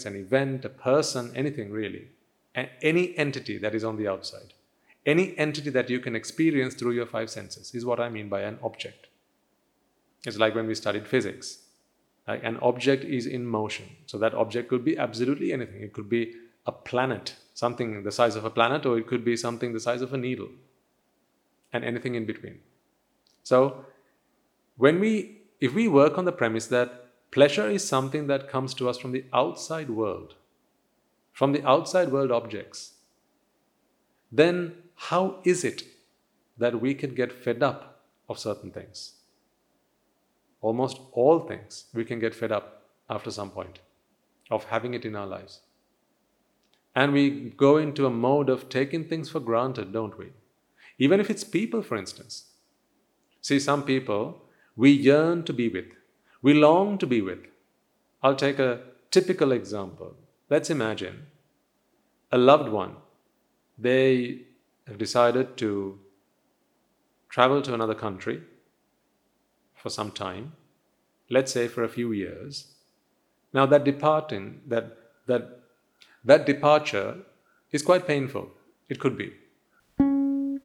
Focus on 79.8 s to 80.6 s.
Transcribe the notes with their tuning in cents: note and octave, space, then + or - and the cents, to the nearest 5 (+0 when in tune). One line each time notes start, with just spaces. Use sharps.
C#4 -5